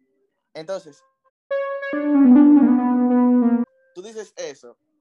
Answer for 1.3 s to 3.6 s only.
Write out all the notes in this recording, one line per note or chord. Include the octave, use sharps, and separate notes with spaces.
C#5
C#5
D4
D4
C#4
B3
D4
D4
C#4
A#3
B3
B3
B3
A#3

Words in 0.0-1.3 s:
entonces,